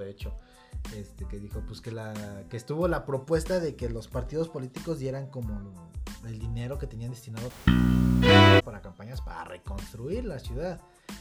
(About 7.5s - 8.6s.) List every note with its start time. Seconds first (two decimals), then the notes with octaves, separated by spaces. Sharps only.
7.67 B1
8.25 G2 E4 F#4 B4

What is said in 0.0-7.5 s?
de hecho. Este, que dijo pues que la que estuvo la propuesta de que los partidos políticos dieran como el dinero que tenían destinado